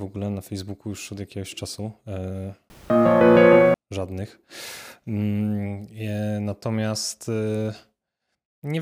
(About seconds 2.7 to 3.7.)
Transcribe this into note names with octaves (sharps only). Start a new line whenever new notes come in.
A#2 D#5
F3 C#5
A#2 B4
F3 C#5
B2 C#5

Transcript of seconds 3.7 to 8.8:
żadnych. Mm, natomiast e, nie